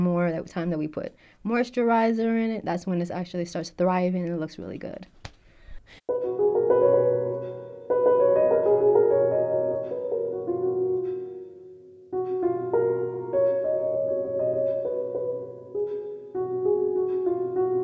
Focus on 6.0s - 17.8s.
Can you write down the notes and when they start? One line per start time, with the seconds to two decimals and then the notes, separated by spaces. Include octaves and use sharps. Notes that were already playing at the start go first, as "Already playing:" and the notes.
6.09 B4
6.24 F#4
6.39 G#4
6.55 A#4
6.70 B4
6.81 C#5
6.93 B4
7.90 B4
8.06 B4
8.20 C#5
8.36 D#5
8.51 A#4
8.66 G#4
8.80 G#4
8.95 A#4
9.10 C#5
9.31 D#5
9.52 C#5
9.71 C#5
9.91 B4
10.12 A#4
10.32 F#4
10.47 F4
10.62 F#4
12.13 F#4
12.43 F4
12.73 A#4
13.33 C#5
13.64 D#5
13.94 C#5
14.08 C#5
14.24 C#5
14.39 D#5
14.53 C#5
14.85 B4
15.15 B4
15.75 G#4
16.35 F#4
16.65 G#4
16.96 F#4
17.26 F4
17.56 F#4